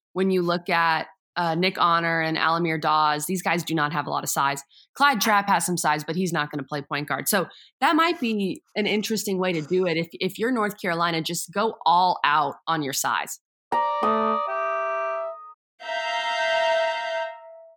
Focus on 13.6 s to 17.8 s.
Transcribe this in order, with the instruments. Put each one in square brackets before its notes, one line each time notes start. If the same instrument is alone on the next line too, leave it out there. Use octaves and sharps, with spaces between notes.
[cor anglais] D5 [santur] A#5
[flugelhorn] A3 [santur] D#6
[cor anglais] G4 [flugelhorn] E5
[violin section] E5 F5 A#5 G6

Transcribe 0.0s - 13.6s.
when you look at uh, Nick Honor and Al-Amir Dawes, these guys do not have a lot of size. Clyde Trapp has some size, but he's not going to play point guard. So that might be an interesting way to do it. If, if you're North Carolina, just go all out on your size